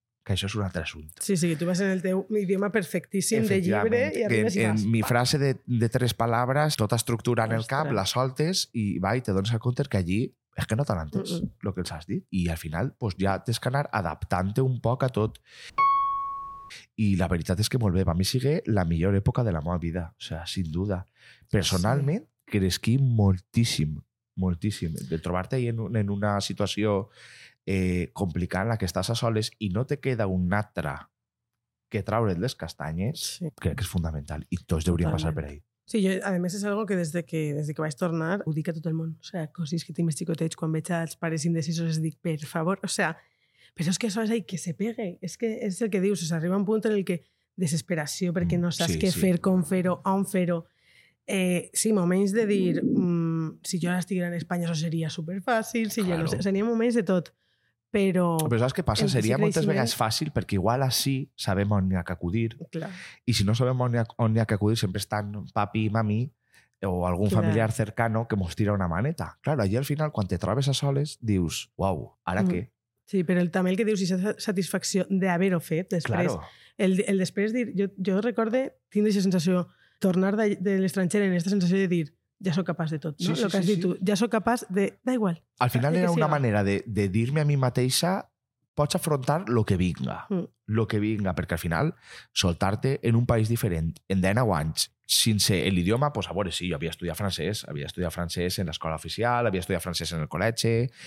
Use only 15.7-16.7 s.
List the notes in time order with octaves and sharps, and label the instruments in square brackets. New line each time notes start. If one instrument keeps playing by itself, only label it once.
[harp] C#6